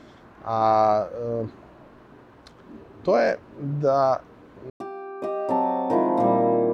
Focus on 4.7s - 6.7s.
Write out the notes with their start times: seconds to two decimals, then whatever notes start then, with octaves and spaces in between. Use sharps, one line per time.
4.80 G4
5.22 G4 D#5
5.49 F#3 C4 A5
5.90 D#3 F3 G#3 E4
6.17 A#2 G3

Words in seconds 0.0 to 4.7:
A e, to je da